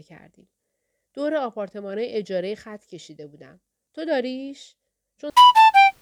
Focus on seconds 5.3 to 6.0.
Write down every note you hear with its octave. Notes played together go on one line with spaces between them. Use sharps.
B5
A5
G5